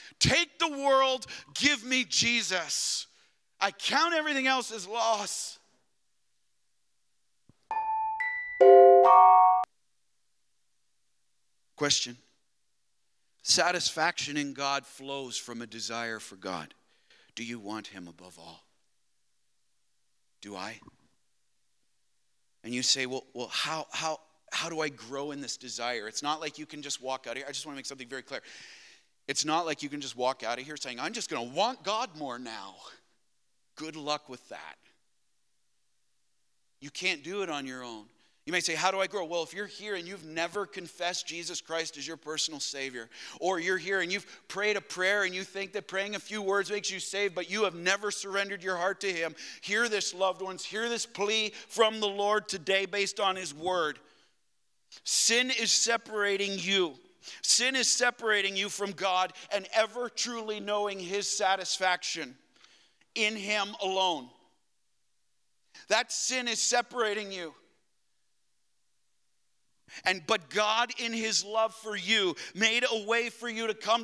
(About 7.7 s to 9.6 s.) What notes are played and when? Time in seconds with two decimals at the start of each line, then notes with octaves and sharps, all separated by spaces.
7.71 A5
8.20 B6
8.60 G4 C5 F5
9.04 F#5 A#5 C#6 D6